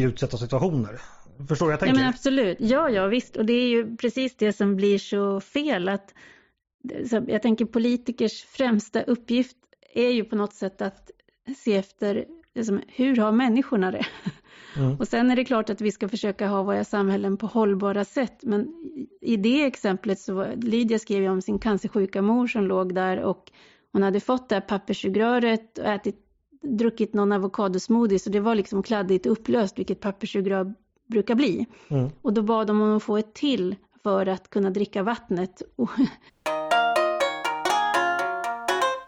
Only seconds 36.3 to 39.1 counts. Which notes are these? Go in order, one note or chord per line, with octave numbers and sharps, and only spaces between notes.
D#3 D#5
A#3 F5
F4 D#5
D#3 C#5
D#3 A#4
F#4
A#3 G#4
C#3 F4
F#3
A#3
C#3 F#4
C5